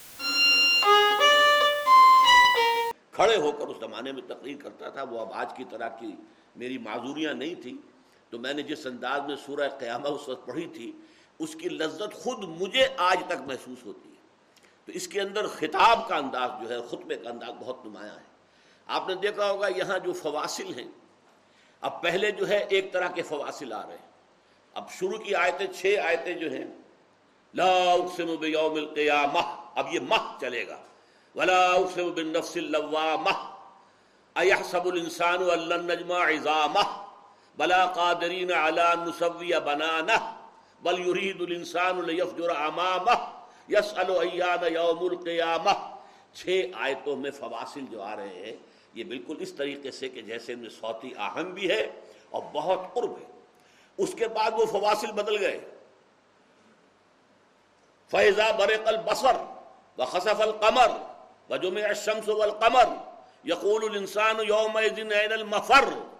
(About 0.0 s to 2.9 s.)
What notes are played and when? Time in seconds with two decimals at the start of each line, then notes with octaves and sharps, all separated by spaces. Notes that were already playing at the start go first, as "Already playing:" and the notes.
0.22 F6
0.84 G#4
1.20 D5
1.88 C6
2.26 B5
2.56 A#4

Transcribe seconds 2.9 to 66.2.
کھڑے ہو کر اس زمانے میں تقریر کرتا تھا، وہ اب آج کی طرح کی میری معذوریاں نہیں تھیں۔ تو میں نے جس انداز میں سورہ قیامہ اس وقت پڑھی تھی، اس کی لذت خود مجھے آج تک محسوس ہوتی ہے۔ تو اس کے اندر خطاب کا انداز جو ہے، خطبے کا انداز بہت نمایاں ہے۔ آپ نے دیکھا ہوگا یہاں جو فواصل ہیں۔ اب پہلے جو ہے، ایک طرح کے فواصل آ رہے ہیں۔ اب شروع کی آیتیں، چھ آیتیں جو ہیں، لا اقسم بیوم القیامہ۔ اب یہ مہ چلے گا۔ ولا اقسم بالنفس اللوامہ ایحسب الانسان ان نجمع عظامہ بلا قادرین علی نسوی بنانہ بل یرید الانسان لیفجر امامہ یسأل ایان یوم القیامہ چھ آیتوں میں فواصل جو آ رہے ہیں، یہ بالکل اس طریقے سے کہ جیسے میں صوتی آہنگ بھی ہے اور بہت قرب ہے۔ اس کے بعد وہ فواصل بدل گئے۔ فیضا برق البصر وخسف القمر وجمع الشمس والقمر. یقول الانسان یوم این المفر؟